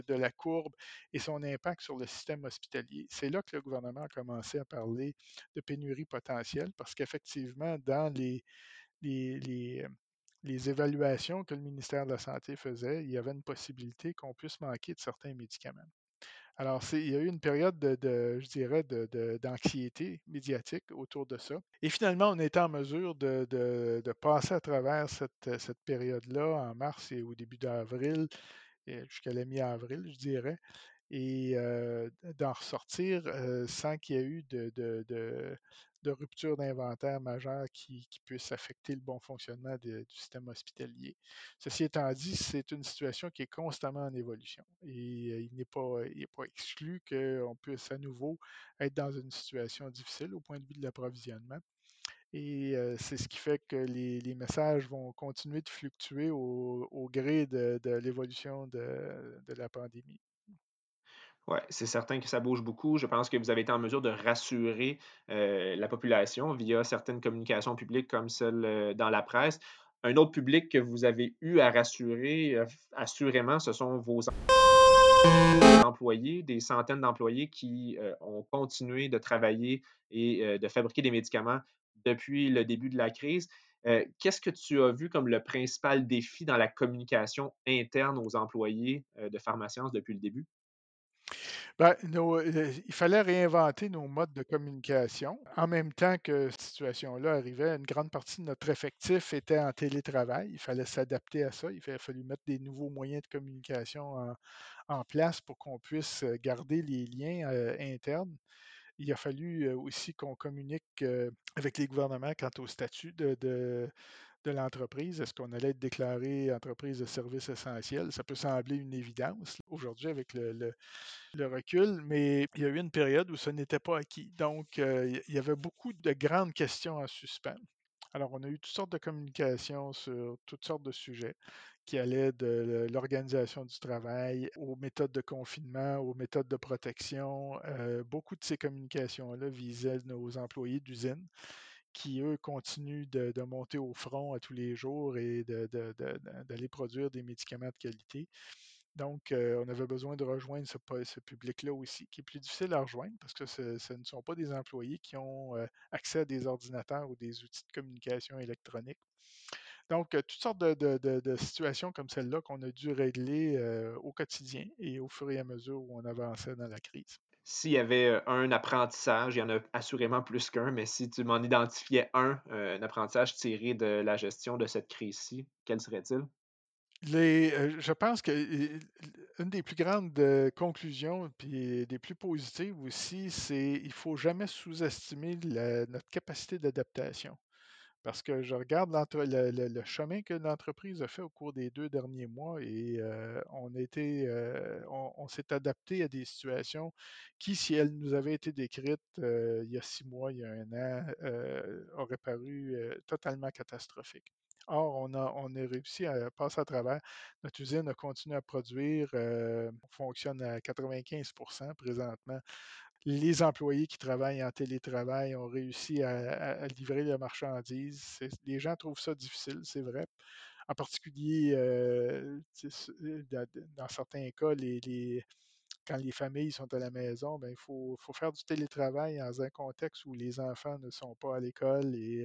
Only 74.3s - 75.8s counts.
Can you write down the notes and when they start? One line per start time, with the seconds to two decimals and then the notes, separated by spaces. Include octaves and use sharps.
74.49 C5
75.24 E3
75.61 A3 C4 G#4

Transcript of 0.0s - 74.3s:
de la courbe et son impact sur le système hospitalier. C'est là que le gouvernement a commencé à parler de pénurie potentielle parce qu'effectivement, dans les, euh, les évaluations que le ministère de la Santé faisait, il y avait une possibilité qu'on puisse manquer de certains médicaments. Alors, il y a eu une période de, je dirais, d'anxiété médiatique autour de ça. Et finalement, on était en mesure de, passer à travers cette, cette période-là en mars et au début d'avril, jusqu'à la mi-avril, je dirais, et d'en ressortir sans qu'il y ait eu de, de, rupture d'inventaire majeure qui, puisse affecter le bon fonctionnement du système hospitalier. Ceci étant dit, c'est une situation qui est constamment en évolution et il n'est pas, exclu qu'on puisse à nouveau être dans une situation difficile au point de vue de l'approvisionnement. Et c'est ce qui fait que les, messages vont continuer de fluctuer au, gré de, l'évolution de, la pandémie. Oui, c'est certain que ça bouge beaucoup. Je pense que vous avez été en mesure de rassurer euh, la population via certaines communications publiques comme celle euh, dans la presse. Un autre public que vous avez eu à rassurer, euh, assurément, ce sont vos